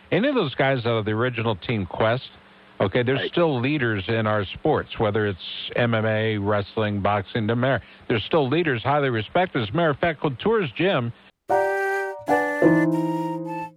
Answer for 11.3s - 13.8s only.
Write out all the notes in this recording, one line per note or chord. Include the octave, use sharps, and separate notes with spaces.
G4 D5 F#5 A#5
D4 B4 F#5 G#5
E3 D#4 C5
A#5
A5